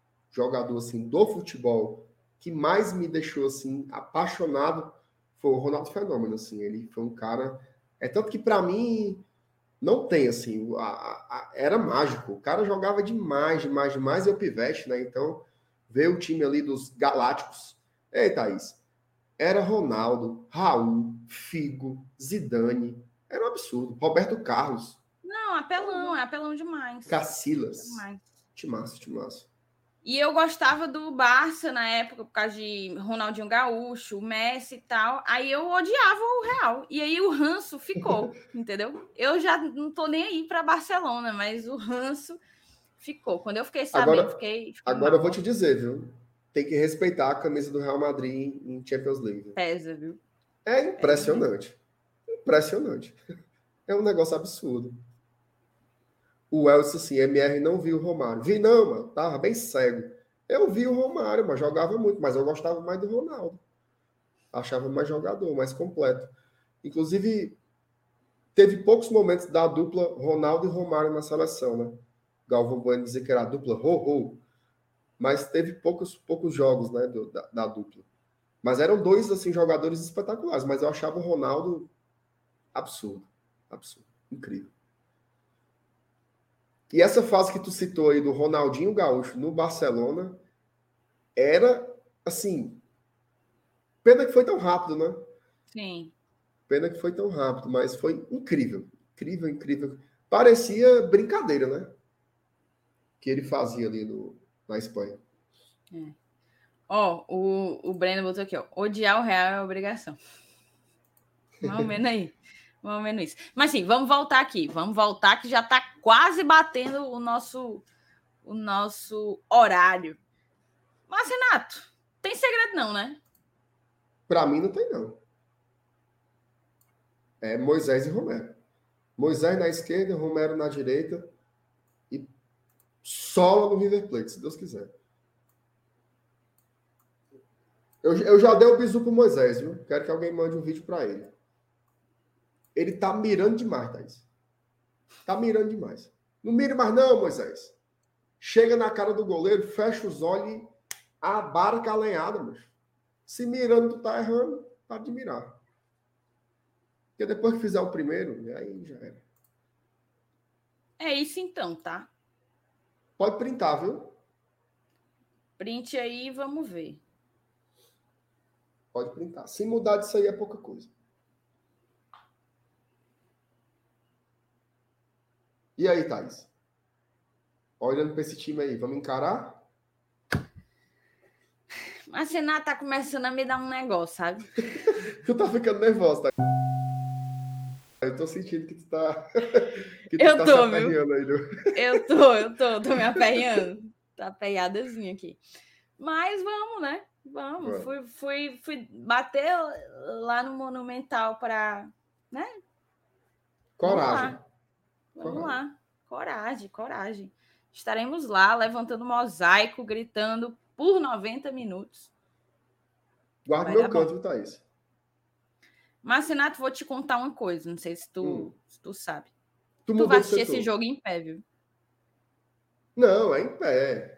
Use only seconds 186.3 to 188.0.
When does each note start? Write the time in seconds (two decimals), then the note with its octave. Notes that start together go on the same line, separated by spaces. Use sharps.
186.38 C3 F#5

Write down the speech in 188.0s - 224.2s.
Eu tô sentindo que tu tá. que tu Eu tá tô, aperreando aí. Eu tô, eu tô, tô me aperreando. Tá aperreadazinha aqui. Mas vamos, né? Vamos. Vamos. Fui, fui, fui bater lá no Monumental para. Né? Coragem. Vamos Coragem. lá. Coragem, coragem. Estaremos lá levantando mosaico, gritando por 90 minutos. Guarda meu canto, viu, Thaís? Mas, Renato, vou te contar uma coisa. Não sei se tu, Hum. se tu sabe. Tu Tu vai assistir esse jogo em pé, viu? Não, é em pé.